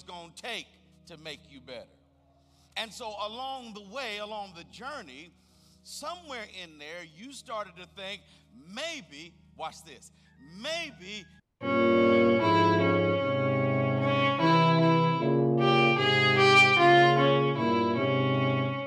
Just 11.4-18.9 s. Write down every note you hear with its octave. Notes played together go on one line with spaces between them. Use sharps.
G2 A#2 C#4
F2 G#2 E4
C#4
G#2 C3
C#4
C3 E3 E4
E4
A#2 C#3
G4
G#2 C3 G#4
G4
A#2 C#3 F4
C#4
G2 A#2 E4
G#2 C3 C#4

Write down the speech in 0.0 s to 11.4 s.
going to take to make you better. And so, along the way, along the journey, somewhere in there, you started to think maybe, watch this, maybe